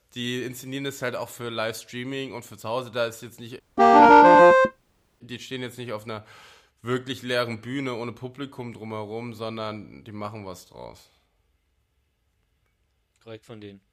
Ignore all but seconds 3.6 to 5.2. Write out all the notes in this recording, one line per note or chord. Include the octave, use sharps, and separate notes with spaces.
A#3 G4
D4
A#4
D4
F3 C5
F3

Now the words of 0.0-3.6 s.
die inszenieren es halt auch für Livestreaming und für zu Hause, da ist jetzt nicht,